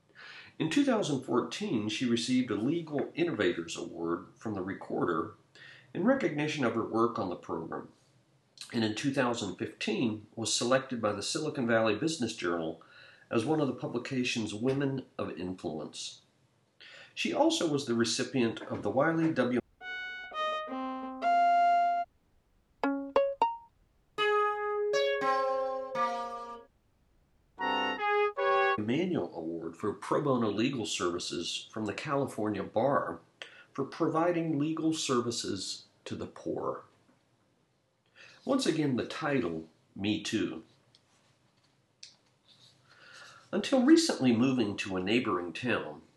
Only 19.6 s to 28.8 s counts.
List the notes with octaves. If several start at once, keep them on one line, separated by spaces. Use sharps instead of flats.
F#5
D#5
C4
F5
C#4
C#5
A#5
G#4
C#5
C4
A#3
G2 C4 F#4 A4 A#5
G#4
G4 B4 C#5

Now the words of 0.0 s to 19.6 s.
In 2014, she received a Legal Innovators Award from the Recorder in recognition of her work on the program. And in 2015, was selected by the Silicon Valley Business Journal as one of the publication's Women of Influence. She also was the recipient of the Wiley W.